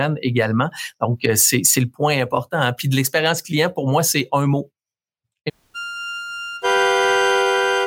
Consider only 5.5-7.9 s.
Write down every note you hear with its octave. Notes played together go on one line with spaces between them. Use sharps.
F6
G4 B4 F5 G6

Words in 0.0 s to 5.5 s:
également. Donc euh, c'est le point important. Hein. Puis de l'expérience client pour moi c'est un mot